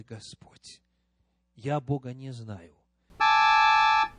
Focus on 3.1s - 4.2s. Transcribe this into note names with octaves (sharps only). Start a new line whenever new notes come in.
G#5 A5 D6 E6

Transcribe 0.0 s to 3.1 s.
Господь? Я Бога не знаю.